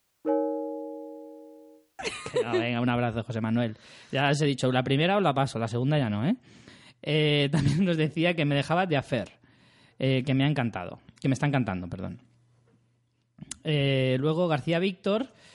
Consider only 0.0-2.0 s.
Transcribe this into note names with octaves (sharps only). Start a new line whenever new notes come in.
D#4 A#4 C#5 G#5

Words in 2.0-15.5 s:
Que no, venga, un abrazo, José Manuel. Ya os he dicho, la primera os la paso, la segunda ya no, ¿eh? Eh, también nos decía que me dejaba de hacer, eh, que me ha encantado, que me está encantando, perdón. Eh, luego García Víctor,